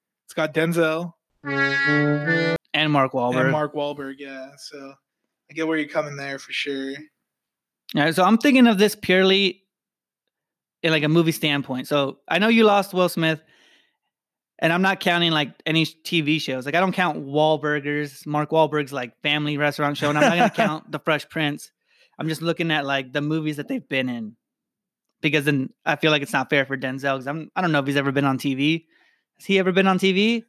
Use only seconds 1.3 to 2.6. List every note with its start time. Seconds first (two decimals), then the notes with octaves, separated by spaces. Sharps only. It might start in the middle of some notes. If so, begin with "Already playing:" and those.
1.46 C#3 C#4
1.86 D3
2.26 E3 D4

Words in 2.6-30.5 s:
And Mark Wahlberg. and Mark Wahlberg. Yeah, so I get where you're coming there for sure. All right, so I'm thinking of this purely in like a movie standpoint. So I know you lost Will Smith, and I'm not counting like any TV shows. Like I don't count Wahlburgers, Mark Wahlberg's like family restaurant show, and I'm not gonna count The Fresh Prince. I'm just looking at like the movies that they've been in, because then I feel like it's not fair for Denzel because I'm I don't know if he's ever been on TV. Has he ever been on TV?